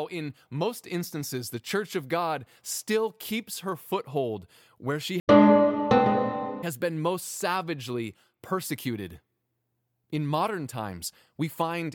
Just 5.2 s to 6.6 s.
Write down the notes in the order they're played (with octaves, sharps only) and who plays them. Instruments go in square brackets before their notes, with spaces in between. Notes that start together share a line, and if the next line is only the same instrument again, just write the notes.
[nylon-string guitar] G#3 [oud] D4
[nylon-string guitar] B3 [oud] C4
[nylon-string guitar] G#3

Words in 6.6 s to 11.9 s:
has been most savagely persecuted. In modern times, we find